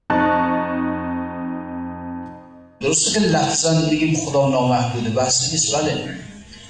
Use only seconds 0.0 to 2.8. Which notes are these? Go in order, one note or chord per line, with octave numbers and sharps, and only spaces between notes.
F2 D#4 A5 C#6 F#6 A6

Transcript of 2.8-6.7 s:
درسته که لفظا بگیم خدا نامحدوده بحث نیست بله.